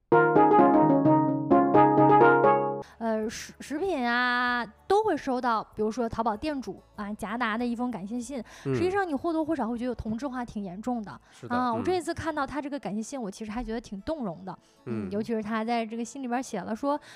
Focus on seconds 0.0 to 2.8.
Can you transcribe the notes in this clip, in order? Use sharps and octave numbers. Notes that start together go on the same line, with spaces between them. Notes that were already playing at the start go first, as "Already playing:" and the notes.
D#3 F4 A#4
C#4 D#4 G#4
G#4
G#3 C#4 F4
D#4
D#3
C#4
C#3 D#4
C#4
G#3 C#4 F4
C#3 D#4 G#4
C#3 D#4 G#4
G#4
C#4 F4 A#4
G#3 G#4 C#5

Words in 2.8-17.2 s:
呃食食品啊，都会收到，比如说淘宝店主啊夹达的一封感谢信。实际上，你或多或少会觉得同质化挺严重的。啊，我这一次看到他这个感谢信，我其实还觉得挺动容的。嗯，尤其是他在这个信里边写了说，